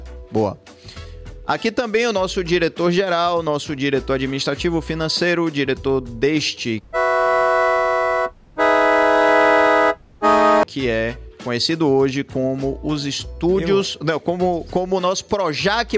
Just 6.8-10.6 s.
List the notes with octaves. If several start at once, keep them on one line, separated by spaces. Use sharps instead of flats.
F#4 B4 E5
D#4 G#4 B4 E5
A3 D#4 G#4 D#5